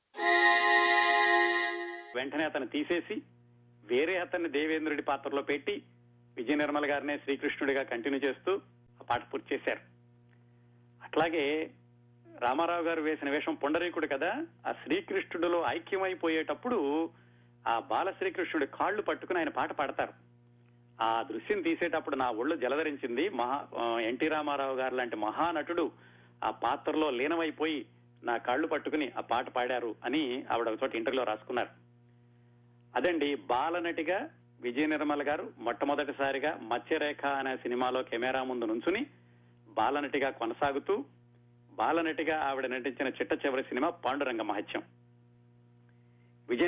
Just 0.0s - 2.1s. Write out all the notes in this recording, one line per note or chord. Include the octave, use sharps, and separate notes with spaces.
F4 G#4 A#6 B6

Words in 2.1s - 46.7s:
వెంటనే అతను తీసేసి వేరే అతన్ని దేవేంద్రుడి పాత్రలో పెట్టి విజయ నిర్మల గారినే శ్రీకృష్ణుడిగా కంటిన్యూ చేస్తూ ఆ పాట పూర్తి చేశారు. అట్లాగే రామారావు గారు వేసిన వేషం పుండరీకుడు కదా ఆ శ్రీకృష్ణుడిలో ఐక్యమైపోయేటప్పుడు ఆ బాల శ్రీకృష్ణుడి కాళ్ళు పట్టుకుని ఆయన పాట పాడతారు. ఆ దృశ్యం తీసేటప్పుడు నా ఒళ్ళు జలధరించింది. మహా ఎన్టీ రామారావు గారు లాంటి మహానటుడు ఆ పాత్రలో లీనమైపోయి నా కాళ్ళు పట్టుకుని ఆ పాట పాడారు అని ఆవిడ ఒక చోట ఇంటర్వ్యూలో రాసుకున్నారు. అదండి బాలనటిగా విజయ నిర్మల్ గారు మొట్టమొదటిసారిగా మత్స్యరేఖ అనే సినిమాలో కెమెరా ముందు నుంచుని బాలనటిగా కొనసాగుతూ బాలనటిగా ఆవిడ నటించిన చిట్ట చివరి సినిమా పాండురంగ మహత్యం. విజయ